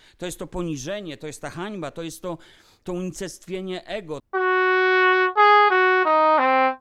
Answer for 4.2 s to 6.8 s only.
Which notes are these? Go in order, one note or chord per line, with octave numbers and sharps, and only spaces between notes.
F#4
G#4
F#4
D#4
C4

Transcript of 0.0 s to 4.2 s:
To jest to poniżenie, to jest ta hańba, to jest to, to unicestwienie ego.